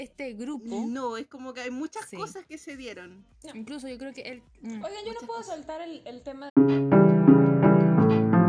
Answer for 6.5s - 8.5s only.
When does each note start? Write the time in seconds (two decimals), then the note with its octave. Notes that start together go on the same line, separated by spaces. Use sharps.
6.57 C#3
6.92 E3 G3
7.28 C#3
7.63 E3 G3
7.98 A2
8.33 F3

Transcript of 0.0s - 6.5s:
este grupo, No, es como que hay muchas Sí. cosas que se dieron. incluso yo creo que él... mm, Oigan, yo no puedo cosas. soltar el, el tema